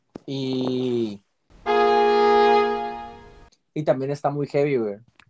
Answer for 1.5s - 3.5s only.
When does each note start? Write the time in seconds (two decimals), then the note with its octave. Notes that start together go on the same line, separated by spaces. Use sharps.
1.67 A#3 F4 G#4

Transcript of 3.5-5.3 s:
y también está muy heavy, güey.